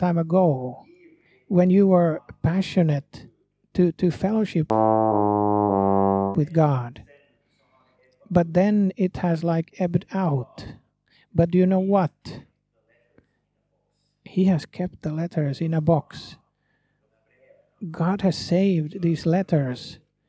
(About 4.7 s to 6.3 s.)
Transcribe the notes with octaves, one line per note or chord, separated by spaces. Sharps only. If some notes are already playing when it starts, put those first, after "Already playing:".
Already playing: A2
G#2
G2